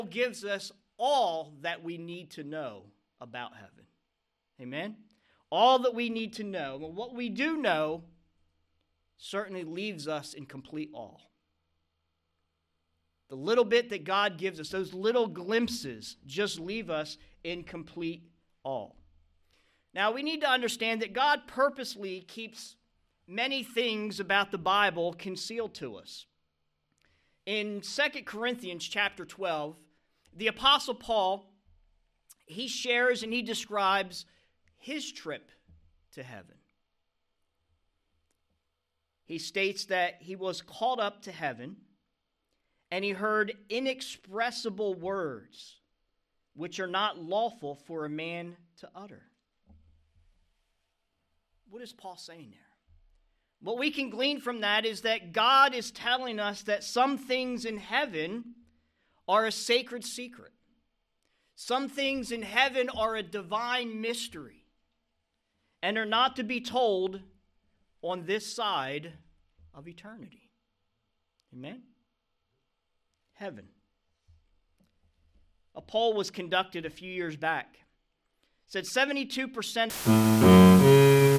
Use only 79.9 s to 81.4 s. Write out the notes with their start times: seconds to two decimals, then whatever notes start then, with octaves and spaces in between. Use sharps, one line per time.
80.06 A2
80.41 F#2
80.83 C#3